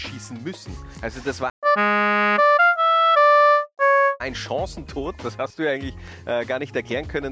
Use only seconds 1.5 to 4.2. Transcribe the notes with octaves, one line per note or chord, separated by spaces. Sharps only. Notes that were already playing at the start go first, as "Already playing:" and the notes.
D5
G#3
D5
F5
E5
D5
C#5